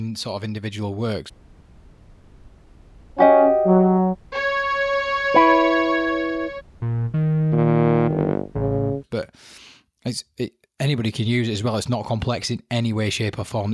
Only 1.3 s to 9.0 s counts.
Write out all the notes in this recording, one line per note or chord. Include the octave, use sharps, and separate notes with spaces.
C#4 F#4 G4 D#5
F#3
C#5
E4 B4
A#2
D#3
A#2
G1
A1 C#3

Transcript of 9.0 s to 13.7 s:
But it's it, anybody can use it as well. It's not complex in any way, shape, or form.